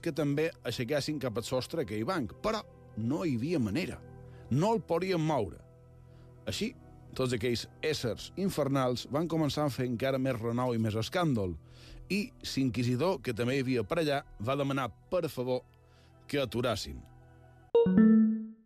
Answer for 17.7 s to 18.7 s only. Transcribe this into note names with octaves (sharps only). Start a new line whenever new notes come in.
A#4
F#3
A3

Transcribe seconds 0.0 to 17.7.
que també aixequessin cap al sostre aquell banc, però no hi havia manera. No el podien moure. Així, tots aquells éssers infernals van començar a fer encara més renou i més escàndol, i l'inquisidor, que també hi havia per allà, va demanar, per favor, que aturassin.